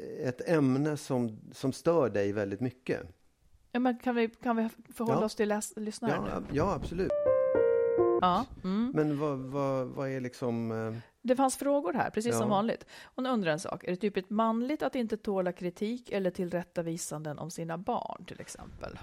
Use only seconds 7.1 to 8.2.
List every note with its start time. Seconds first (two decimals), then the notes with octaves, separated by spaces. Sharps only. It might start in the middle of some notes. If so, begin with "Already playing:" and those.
Already playing: D5
7.26 C5
7.55 A#4
7.98 F4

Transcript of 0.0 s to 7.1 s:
ett ämne som, som stör dig väldigt mycket. Ja, men kan, vi, kan vi förhålla Ja. oss till läs- lyssnare Ja, ja absolut.